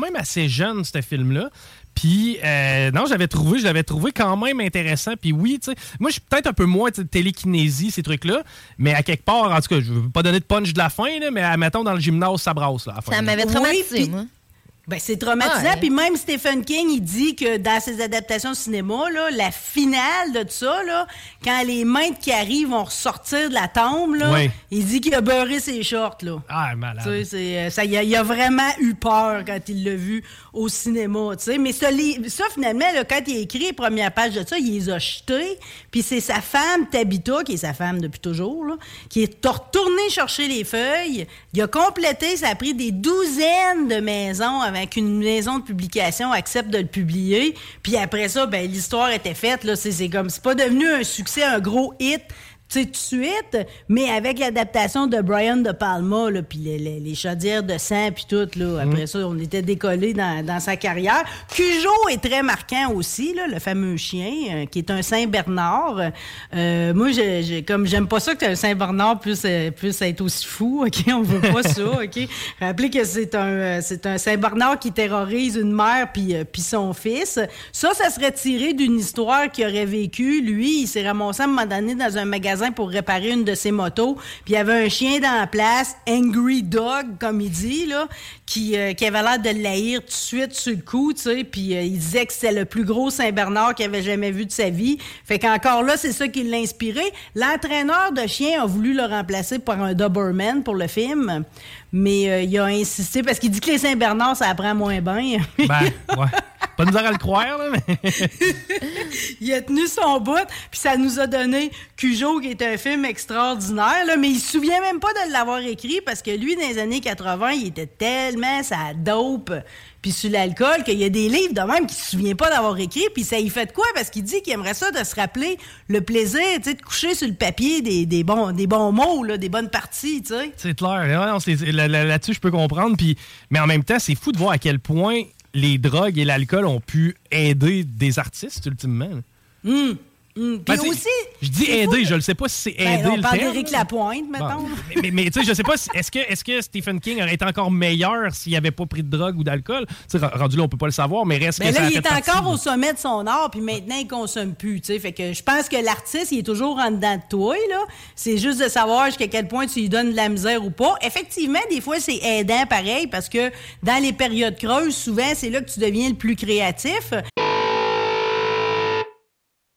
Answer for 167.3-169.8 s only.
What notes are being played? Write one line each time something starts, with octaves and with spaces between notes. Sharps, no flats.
A4 B4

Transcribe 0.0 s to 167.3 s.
même assez jeune, ce film-là. Puis, euh, non, j'avais trouvé, je l'avais trouvé quand même intéressant. Puis oui, tu sais, moi, je suis peut-être un peu moins de télékinésie, ces trucs-là, mais à quelque part, en tout cas, je veux pas donner de punch de la fin, là, mais admettons, dans le gymnase, ça brasse, là, à la fin, Ça m'avait Oui, traumatisé, puis- moi. Ben, c'est traumatisant. Puis même Stephen King, il dit que dans ses adaptations de cinéma, là, la finale de ça, là, quand les mains de Carrie vont ressortir de la tombe, là, il dit qu'il a beurré ses shorts. Là. Ah, malade. Tu sais, euh, ça, il, a, il a vraiment eu peur quand il l'a vu au cinéma. tu sais. Mais ce livre- ça, finalement, là, quand il a écrit les premières pages de ça, il les a jetés. Puis c'est sa femme, Tabitha, qui est sa femme depuis toujours, là, qui est retournée chercher les feuilles. Il a complété, ça a pris des douzaines de maisons qu'une maison de publication accepte de le publier. Puis après ça, ben, l'histoire était faite. Là, c'est, comme, c'est pas devenu un succès, un gros hit tout de suite, mais avec l'adaptation de Brian De Palma, là, puis les, les- les chaudières de sang, puis tout, là, après ça, on était décollé dans, dans sa carrière. Cujo est très marquant aussi, là, le fameux chien, euh, qui est un Saint-Bernard. Euh, moi, j'ai, j'ai- comme j'aime pas ça que un Saint-Bernard puisse, euh, puisse être aussi fou, OK? On veut pas ça, OK? Rappelez que c'est un, euh, c'est un Saint-Bernard qui terrorise une mère puis, puis son fils. Ça, ça serait tiré d'une histoire qu'il aurait vécu. Lui, il s'est ramassé à un moment donné dans un magasin pour réparer une de ses motos. Puis il y avait un chien dans la place, Angry Dog, comme il dit, là, qui, euh, avait l'air de l'haïr tout de suite sur le coup, tu sais. Puis euh, il disait que c'était le plus gros Saint-Bernard qu'il avait jamais vu de sa vie. Fait qu'encore là, c'est ça qui l'a inspiré. L'entraîneur de chien a voulu le remplacer par un Doberman pour le film. Mais euh, il a insisté parce qu'il dit que les Saint-Bernard, ça apprend moins bien. Ben, ouais. Pas de misère à le croire, là, mais. il a tenu son bout, puis ça nous a donné Cujo, qui est un film extraordinaire, là, mais il se souvient même pas de l'avoir écrit parce que lui, dans les années 80, il était tellement sa dope puis sur l'alcool qu'il y a des livres de même qu'il se souvient pas d'avoir écrit, puis ça y fait de quoi? Parce qu'il dit qu'il aimerait ça de se rappeler le plaisir, tu sais, de coucher sur le papier des, des bons, des bons mots, là, des bonnes parties, tu sais. C'est clair. Ouais, Là-dessus, je peux comprendre. Puis, mais en même temps, c'est fou de voir à quel point les drogues et l'alcool ont pu aider des artistes, ultimement. Hum. Puis Ben, aussi... Je dis aider, je ne sais pas si c'est Ben, aider on le parle d'Éric Lapointe, mettons. Bon. Mais, mais- mais, tu sais, je sais pas, si- est-ce que, est que Stephen King aurait été encore meilleur s'il n'avait pas pris de drogue ou d'alcool? Tu sais, rendu là, on peut pas le savoir, mais reste Ben que là, il est partie encore au sommet de son art, puis maintenant, il consomme plus, tu sais. Fait que je pense que l'artiste, il est toujours en dedans de toi, là. C'est juste de savoir jusqu'à quel point tu lui donnes de la misère ou pas. Effectivement, des fois, c'est aidant, pareil, parce que dans les périodes creuses, souvent, c'est là que tu deviens le plus créatif.